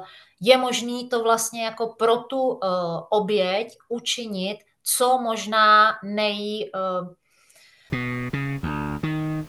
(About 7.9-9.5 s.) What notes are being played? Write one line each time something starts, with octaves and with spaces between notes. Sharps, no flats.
B2
C#3
D2
D#3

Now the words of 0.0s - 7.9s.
je možný to vlastně jako pro tu eh, oběť učinit co možná nej,